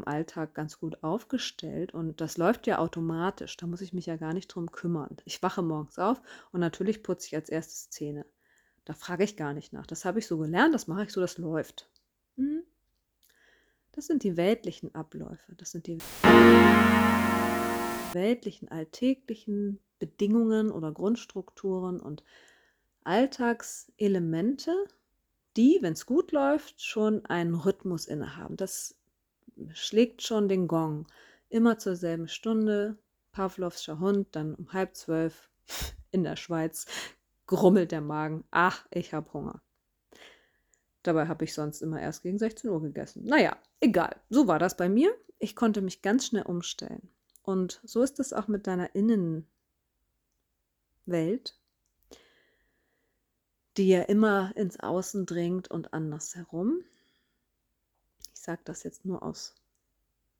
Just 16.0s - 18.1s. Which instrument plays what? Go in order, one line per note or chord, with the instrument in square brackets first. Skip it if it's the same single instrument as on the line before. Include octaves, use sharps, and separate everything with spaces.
[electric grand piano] F#2 G#3 A#3 F4